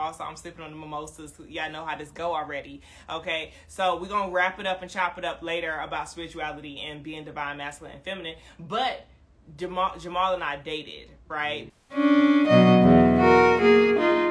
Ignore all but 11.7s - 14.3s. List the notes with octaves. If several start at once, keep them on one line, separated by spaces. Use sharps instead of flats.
C#4 D4
B2 F#3 D#5
E2
F#4 A#4
A#3 G#4
D#4 F4